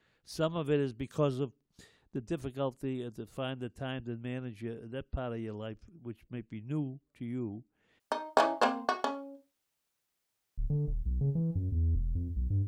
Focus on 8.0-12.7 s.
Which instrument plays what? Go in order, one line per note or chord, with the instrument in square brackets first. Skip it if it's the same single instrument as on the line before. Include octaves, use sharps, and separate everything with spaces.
[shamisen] D#4
E3 C#4 D#4
A#3 C4 C5
F#4
C#4
[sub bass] D1
D3
D#1
B1
C#3
E3
F#2
E2
E1
F2
B1
G2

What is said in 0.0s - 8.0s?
Some of it is because of the difficulty to find the time to manage your, that part of your life, which may be new to you,